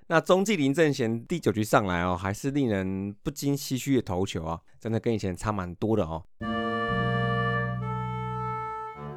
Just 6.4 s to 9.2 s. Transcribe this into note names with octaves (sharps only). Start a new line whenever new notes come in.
A2 A#3 D5
B1 G#3
A4
D2 D3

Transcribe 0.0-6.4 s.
那中继林正贤第九局上来哦，还是令人不禁唏嘘的投球啊，真的跟以前差蛮多的哦，